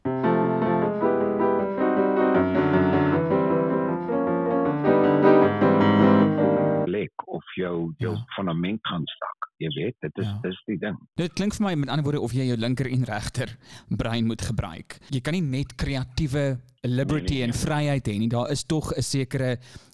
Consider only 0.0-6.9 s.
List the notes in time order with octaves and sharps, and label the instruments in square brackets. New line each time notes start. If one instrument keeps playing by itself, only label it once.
[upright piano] C3
F3 A3
C3
F3 A3
G#3
B3 E4 G4 B4
G#3
B3 E4 G4 B4
G3
C4 D#4 F#4
G3
C4 D#4 F#4
F#2
D3 F#3
F#2
D3 F#3
E3
G3 C4
E3
G3 C4
F3
A#3 C#4
F3
A#3 C#4
D3
G3 B3 D#4 G4
D3
G3 B3 D#4 G4
G#2
E3 G3 C4
G#2
E3 G3 C4
D#3
G3 A#3 D4
D#3